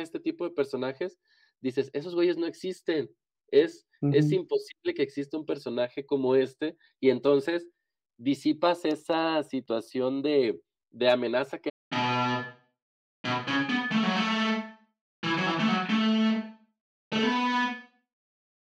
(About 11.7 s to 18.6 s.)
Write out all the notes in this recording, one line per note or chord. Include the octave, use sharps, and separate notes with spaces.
B2
B2
C#3
B3
A3
F#3
A3
E3
F#3
E3
A3
F#3
A3
A3
B3